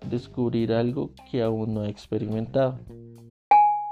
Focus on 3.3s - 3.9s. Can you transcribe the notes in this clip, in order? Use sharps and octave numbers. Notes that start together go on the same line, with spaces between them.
G#5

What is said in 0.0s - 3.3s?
descubrir algo que aún no ha experimentado.